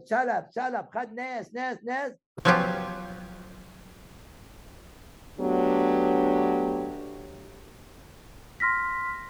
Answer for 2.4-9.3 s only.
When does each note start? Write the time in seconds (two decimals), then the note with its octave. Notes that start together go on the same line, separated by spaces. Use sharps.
2.45 F3 F#3 B3 C#4 F4 G4
5.39 F#3 A3 B3 D4 G4
8.60 C6 F6 A#6 B6